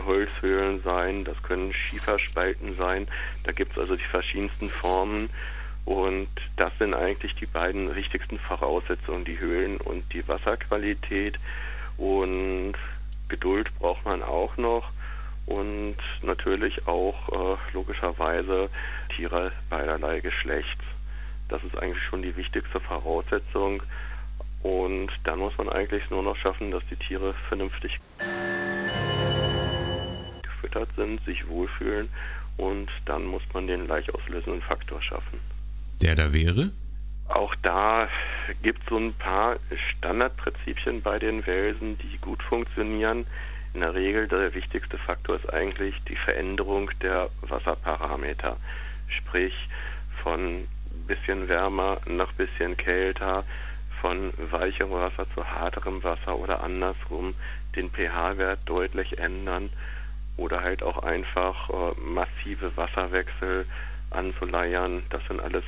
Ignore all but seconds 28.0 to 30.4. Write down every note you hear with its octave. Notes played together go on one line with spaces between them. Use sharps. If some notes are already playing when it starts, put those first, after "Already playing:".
G3 F4 D5 A6
G#1 C#2 F#2 F4 C5 F#7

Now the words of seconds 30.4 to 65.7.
gefüttert sind, sich wohlfühlen und dann muss man den leichauslösenden Faktor schaffen. Der da wäre? Auch da gibt es so ein paar Standardprinzipien bei den Welsen, die gut funktionieren. In der Regel der wichtigste Faktor ist eigentlich die Veränderung der Wasserparameter, sprich von bisschen wärmer nach bisschen kälter, von weicherem Wasser zu harterem Wasser oder andersrum den pH-Wert deutlich ändern oder halt auch einfach äh, massive Wasserwechsel anzuleiern. Das sind alles